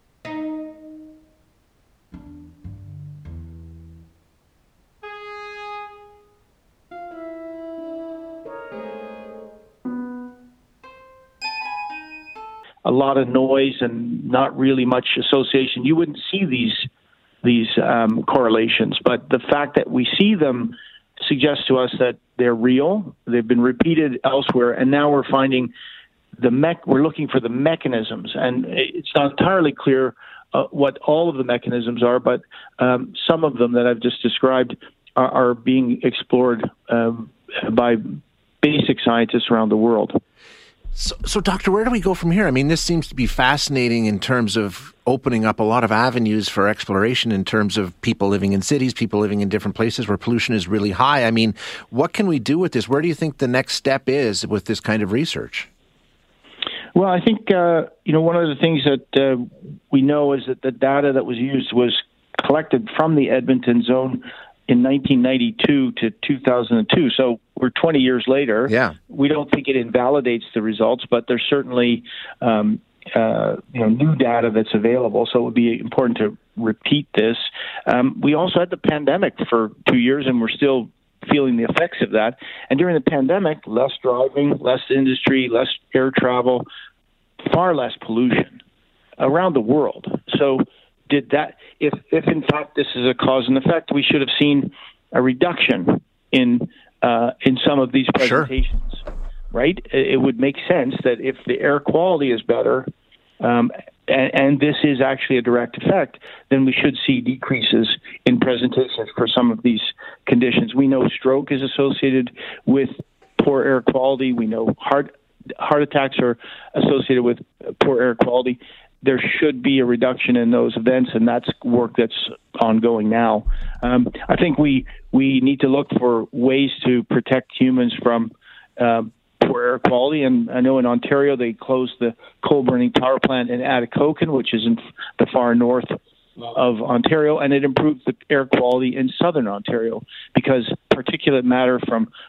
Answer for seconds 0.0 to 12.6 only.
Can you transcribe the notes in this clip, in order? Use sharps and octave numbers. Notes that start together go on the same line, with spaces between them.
D#4
E2 D4
G2 D3
E2
G#4
F4 F5
E4 E5
D4
A#4 C#5 D#5
G#3 A3 G#4 C5
B3
C5
G5 A5 D#7
G#5 B5
D#4
A4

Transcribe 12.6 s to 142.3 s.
a lot of noise and not really much association, you wouldn't see these these um, correlations. But the fact that we see them suggests to us that they're real. They've been repeated elsewhere, and now we're finding the mech. We're looking for the mechanisms, and it's not entirely clear uh, what all of the mechanisms are, but um, some of them that I've just described are, are being explored um, by basic scientists around the world. So, so, doctor, where do we go from here? I mean, this seems to be fascinating in terms of opening up a lot of avenues for exploration in terms of people living in cities, people living in different places where pollution is really high. I mean, what can we do with this? Where do you think the next step is with this kind of research? Well, I think uh, you know one of the things that uh, we know is that the data that was used was collected from the Edmonton zone in 1992 to 2002. So we're 20 years later. Yeah. We don't think it invalidates the results, but there's certainly um, uh, you know new data that's available. So it would be important to repeat this. Um, we also had the pandemic for two years, and we're still feeling the effects of that. And during the pandemic, less driving, less industry, less air travel, far less pollution around the world. So did that if if in fact this is a cause and effect, we should have seen a reduction in uh, in some of these presentations. Sure. Right? It would make sense that if the air quality is better, um, and, and, this is actually a direct effect, then we should see decreases in presentations for some of these conditions. We know stroke is associated with poor air quality. We know heart heart attacks are associated with poor air quality there should be a reduction in those events, and that's work that's ongoing now. Um, I think we we need to look for ways to protect humans from uh, poor air quality. And I know in Ontario they closed the coal burning power plant in Atikokan, which is in the far north of Ontario, and it improved the air quality in southern Ontario because particulate matter from